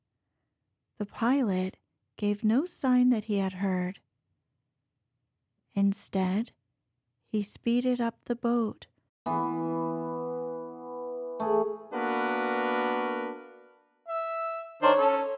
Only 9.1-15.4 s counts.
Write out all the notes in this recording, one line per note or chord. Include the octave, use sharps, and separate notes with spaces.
E3 B3
A3 G#4
A#3 B3 D4 F#4 A#4 B4
E5
D#3 D4 C5 C#5
C#4 A4
C#5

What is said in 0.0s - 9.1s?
The pilot gave no sign that he had heard. Instead, he speeded up the boat,